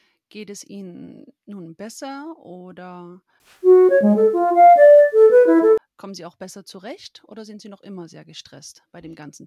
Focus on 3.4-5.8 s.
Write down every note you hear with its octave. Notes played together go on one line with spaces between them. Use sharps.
F#4
C#5
G#3
A4
F4
F5
D5
A4
B4
E4
A4